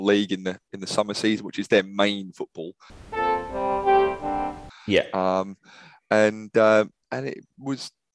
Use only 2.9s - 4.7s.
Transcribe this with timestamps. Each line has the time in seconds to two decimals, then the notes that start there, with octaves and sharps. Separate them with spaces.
3.12 A#2 F3 C4 A4
3.49 C3 G3 C4
3.83 A2 G3 C4 G4
4.20 D#2 D3 G3 C4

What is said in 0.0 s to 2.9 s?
League in the in the summer season, which is their main football.